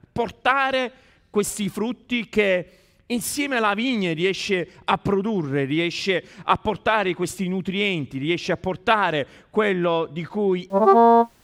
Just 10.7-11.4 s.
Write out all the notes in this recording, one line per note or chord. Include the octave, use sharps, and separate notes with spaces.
G3
A3
G4
A#3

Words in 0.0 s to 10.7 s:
portare questi frutti che insieme alla vigna riesce a produrre, riesce a portare questi nutrienti, riesce a portare quello di cui